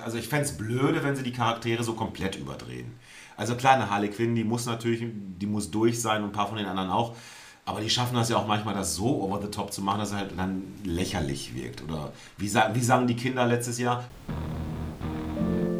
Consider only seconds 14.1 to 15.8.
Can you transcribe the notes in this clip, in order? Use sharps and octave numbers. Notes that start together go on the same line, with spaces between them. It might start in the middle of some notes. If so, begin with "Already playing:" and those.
E1 D#2
E1 D#2 D#3
F3 A3 D5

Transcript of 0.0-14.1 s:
Also ich fände es blöde, wenn sie die Charaktere so komplett überdrehen. Also klar, eine Harley Quinn, die muss natürlich, die muss durch sein und ein paar von den anderen auch. Aber die schaffen das ja auch manchmal, das so over the top zu machen, dass es halt dann lächerlich wirkt. Oder wie, sa wie sagen die Kinder letztes Jahr?